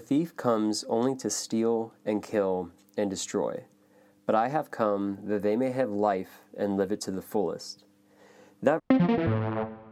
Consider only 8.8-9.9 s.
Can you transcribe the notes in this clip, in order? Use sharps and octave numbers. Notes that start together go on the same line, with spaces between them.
C4
F3
A#3
E3
A2